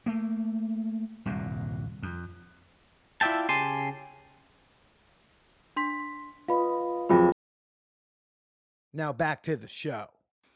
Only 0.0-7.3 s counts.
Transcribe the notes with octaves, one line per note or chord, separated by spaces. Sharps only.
A3 A#3
D#1 C2 G2 A#2
F2
E4 F4 D5 E5 G5 A5
C#3 G4 G#5 A5 C6
D4 C6 B6
F4 B4 D#5 F5 B5
F2 F#3 F4 G#4 B5